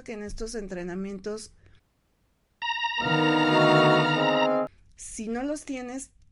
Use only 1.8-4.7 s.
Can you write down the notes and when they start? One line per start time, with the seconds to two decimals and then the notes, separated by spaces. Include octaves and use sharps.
2.62 A#5
3.02 D3 D#3 B3 F5
3.50 A3 F#4 D#5
4.15 C4 G#4 D#5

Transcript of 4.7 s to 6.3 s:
si no los tienes